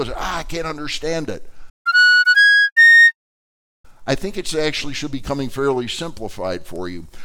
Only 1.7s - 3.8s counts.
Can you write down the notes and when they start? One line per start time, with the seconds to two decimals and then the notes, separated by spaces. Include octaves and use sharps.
1.86 F6
1.93 F#6
2.26 F#6
2.36 G#6
2.77 A#6